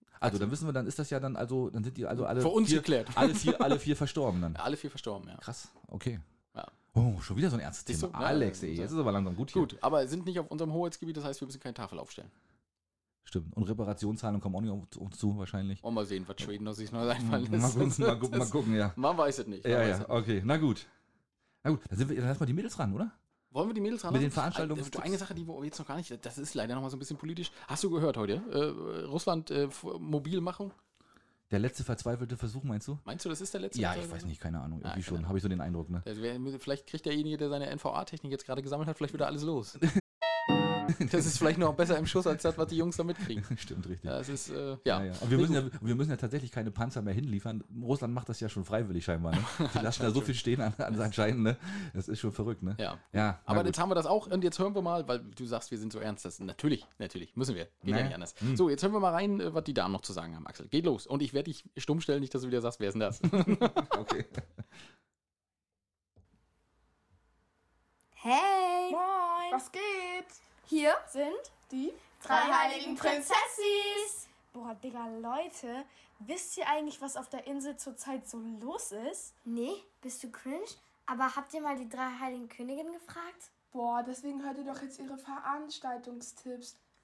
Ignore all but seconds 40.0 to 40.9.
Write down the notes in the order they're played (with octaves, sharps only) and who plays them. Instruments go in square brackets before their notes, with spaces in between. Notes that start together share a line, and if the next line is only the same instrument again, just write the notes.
[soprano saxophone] E5 [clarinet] A#5
[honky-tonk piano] G#2 D3 [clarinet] E3 [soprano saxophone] A#5